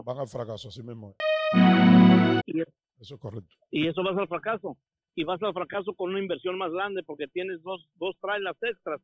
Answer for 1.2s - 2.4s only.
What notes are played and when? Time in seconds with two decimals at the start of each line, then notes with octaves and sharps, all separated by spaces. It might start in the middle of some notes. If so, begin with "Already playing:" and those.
Already playing: D#5
1.51 A2 F#3 B3 E4 F#5